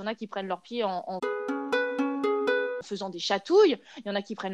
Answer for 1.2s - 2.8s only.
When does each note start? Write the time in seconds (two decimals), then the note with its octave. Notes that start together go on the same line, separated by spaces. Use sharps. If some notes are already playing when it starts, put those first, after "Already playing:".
1.22 G#4 B4
1.48 C#4
1.72 B4
1.99 C#4
2.24 G#4
2.47 B4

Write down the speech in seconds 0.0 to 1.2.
Il y en a qui prennent leurs pieds en,